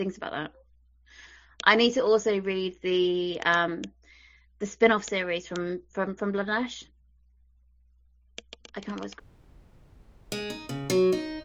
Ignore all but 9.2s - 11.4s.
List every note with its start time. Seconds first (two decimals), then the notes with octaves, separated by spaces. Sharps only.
10.32 G#3
10.50 D#4
10.69 C#3
10.90 F#3
11.12 D#4